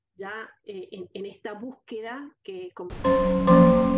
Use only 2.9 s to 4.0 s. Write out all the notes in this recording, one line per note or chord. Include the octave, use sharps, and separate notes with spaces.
F#3 C#4 C5 C6
F3 A#3 C#4 C5 C6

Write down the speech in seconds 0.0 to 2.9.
ya eh, en, esta búsqueda que